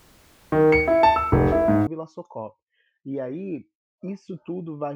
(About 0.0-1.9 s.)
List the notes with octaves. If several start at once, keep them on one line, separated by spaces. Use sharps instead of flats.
D#3
C#7
E4
A5
E6
F1
E4
G#2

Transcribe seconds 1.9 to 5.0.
Vila Socó. E aí, isso tudo vai